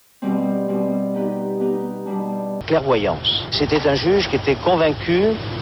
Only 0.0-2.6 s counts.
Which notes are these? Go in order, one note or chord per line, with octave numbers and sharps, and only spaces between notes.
B2 G3 C4
B2 G3 C4
B3 D#4 G4 B4
B3 D#4 G4 B4
B2 G3 D4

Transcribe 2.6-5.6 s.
clairvoyance. C'était un juge qui était convaincu